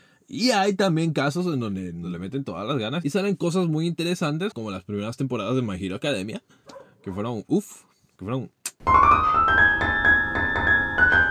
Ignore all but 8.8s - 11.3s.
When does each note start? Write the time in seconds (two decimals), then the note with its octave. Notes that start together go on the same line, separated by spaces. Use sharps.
8.87 C6
8.94 C#6
9.03 D6
9.11 D#6
9.34 E6
9.48 G6
9.58 G#6
9.81 A6
10.05 G#6
10.35 A6
10.56 A6
10.67 G#6
10.98 F#6
11.12 G6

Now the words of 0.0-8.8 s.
Y hay también casos en donde no le meten todas las ganas y salen cosas muy interesantes como las primeras temporadas de My Hero Academia, que fueron uff, que fueron